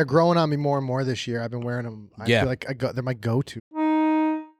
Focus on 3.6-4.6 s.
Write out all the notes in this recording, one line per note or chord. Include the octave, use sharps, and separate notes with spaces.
D#4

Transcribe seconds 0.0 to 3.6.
They're growing on me more and more this year. I've been wearing them. I Yeah. feel like I go, they're my go-to.